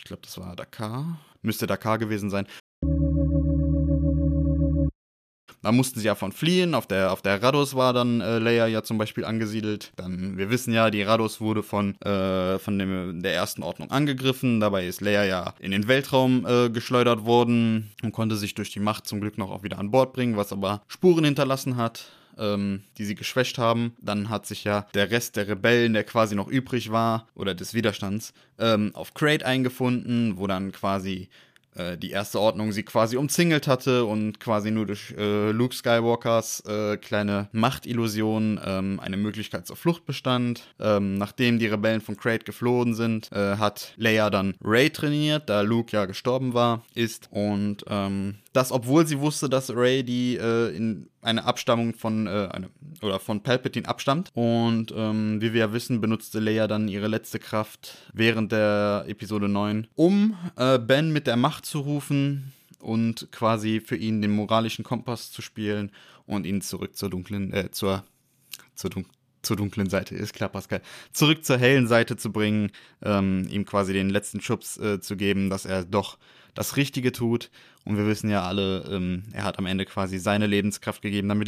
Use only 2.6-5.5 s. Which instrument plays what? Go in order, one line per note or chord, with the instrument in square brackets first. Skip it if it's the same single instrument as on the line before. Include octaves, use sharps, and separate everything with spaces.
[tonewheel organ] D2 D#3 C#4